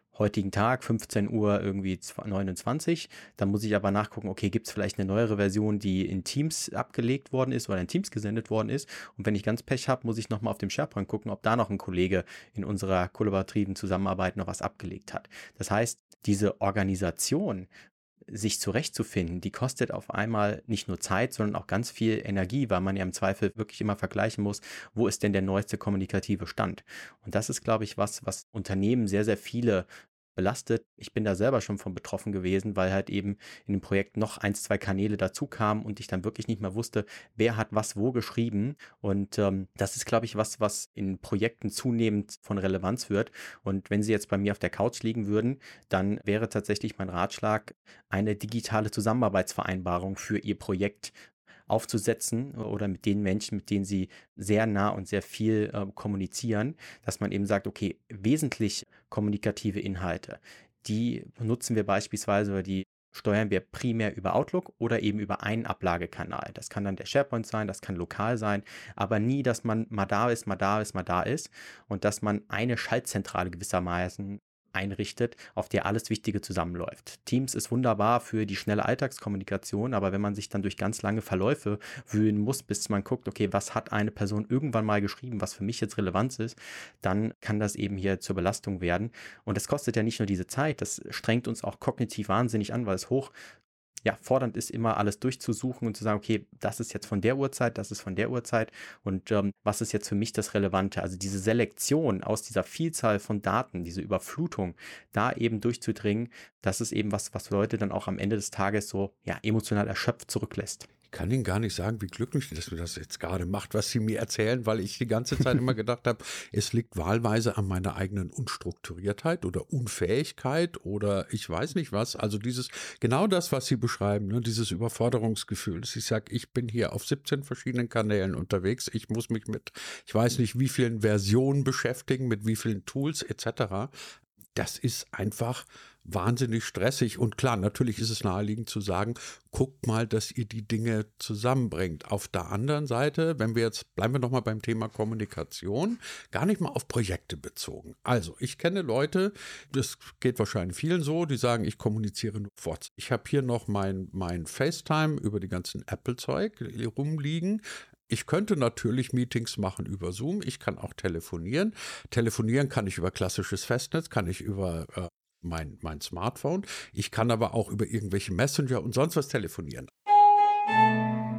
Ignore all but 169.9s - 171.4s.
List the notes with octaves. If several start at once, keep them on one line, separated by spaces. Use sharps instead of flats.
G#4 G#5
G#4 G#5
B2 A3 A4 A5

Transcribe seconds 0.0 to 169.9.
heutigen Tag, 15 Uhr irgendwie 29. Dann muss ich aber nachgucken, okay, gibt es vielleicht eine neuere Version, die in Teams abgelegt worden ist oder in Teams gesendet worden ist. Und wenn ich ganz Pech habe, muss ich nochmal auf dem SharePoint gucken, ob da noch ein Kollege in unserer kollaborativen Zusammenarbeit noch was abgelegt hat. Das heißt, diese Organisation sich zurechtzufinden, die kostet auf einmal nicht nur Zeit, sondern auch ganz viel Energie, weil man ja im Zweifel wirklich immer vergleichen muss, wo ist denn der neueste kommunikative Stand. Und das ist, glaube ich, was, was Unternehmen sehr, sehr viele belastet. Ich bin da selber schon von betroffen gewesen, weil halt eben in dem Projekt noch eins, zwei Kanäle dazu kamen und ich dann wirklich nicht mehr wusste, wer hat was wo geschrieben. Und ähm, das ist, glaube ich, was, was in Projekten zunehmend von Relevanz wird. Und wenn Sie jetzt bei mir auf der Couch liegen würden, dann wäre tatsächlich mein Ratschlag, eine digitale Zusammenarbeitsvereinbarung für Ihr Projekt aufzusetzen oder mit den Menschen, mit denen sie sehr nah und sehr viel äh, kommunizieren, dass man eben sagt, okay, wesentlich kommunikative Inhalte, die nutzen wir beispielsweise oder die steuern wir primär über Outlook oder eben über einen Ablagekanal. Das kann dann der SharePoint sein, das kann lokal sein, aber nie, dass man mal da ist, mal da ist, mal da ist und dass man eine Schaltzentrale gewissermaßen einrichtet, auf der alles Wichtige zusammenläuft. Teams ist wunderbar für die schnelle Alltagskommunikation, aber wenn man sich dann durch ganz lange Verläufe wühlen muss, bis man guckt, okay, was hat eine Person irgendwann mal geschrieben, was für mich jetzt Relevanz ist, dann kann das eben hier zur Belastung werden. Und es kostet ja nicht nur diese Zeit, das strengt uns auch kognitiv wahnsinnig an, weil es hoch ja, fordernd ist, immer alles durchzusuchen und zu sagen, okay, das ist jetzt von der Uhrzeit, das ist von der Uhrzeit und ähm, was ist jetzt für mich das Relevante? Also diese Selektion aus dieser Vielzahl von Daten, diese Überflutung, da eben durchzudringen, das ist eben was, was Leute dann auch am Ende des Tages so, ja, emotional erschöpft zurücklässt. Kann Ihnen gar nicht sagen, wie glücklich, dass mir das jetzt gerade macht, was Sie mir erzählen, weil ich die ganze Zeit immer gedacht habe, es liegt wahlweise an meiner eigenen Unstrukturiertheit oder Unfähigkeit oder ich weiß nicht was. Also dieses, genau das, was Sie beschreiben, ne, dieses Überforderungsgefühl. Dass ich sage, ich bin hier auf 17 verschiedenen Kanälen unterwegs. Ich muss mich mit, ich weiß nicht, wie vielen Versionen beschäftigen, mit wie vielen Tools etc das ist einfach wahnsinnig stressig. Und klar, natürlich ist es naheliegend zu sagen, guckt mal, dass ihr die Dinge zusammenbringt. Auf der anderen Seite, wenn wir jetzt, bleiben wir nochmal beim Thema Kommunikation, gar nicht mal auf Projekte bezogen. Also, ich kenne Leute, das geht wahrscheinlich vielen so, die sagen, ich kommuniziere nur WhatsApp. Ich habe hier noch mein, mein FaceTime über die ganzen Apple-Zeug rumliegen. Ich könnte natürlich Meetings machen über Zoom. Ich kann auch telefonieren. Telefonieren kann ich über klassisches Festnetz, kann ich über äh, mein, mein Smartphone. Ich kann aber auch über irgendwelche Messenger und sonst was telefonieren.